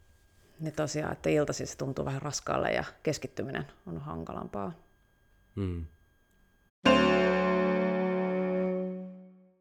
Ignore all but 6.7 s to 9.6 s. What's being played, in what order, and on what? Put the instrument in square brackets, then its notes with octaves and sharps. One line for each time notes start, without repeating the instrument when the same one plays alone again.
[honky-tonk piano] D2 C5 F7 [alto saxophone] F#3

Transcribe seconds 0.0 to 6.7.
niin tosiaan, että iltaisin se tuntuu vähän raskaalle ja keskittyminen on hankalampaa. Hmm.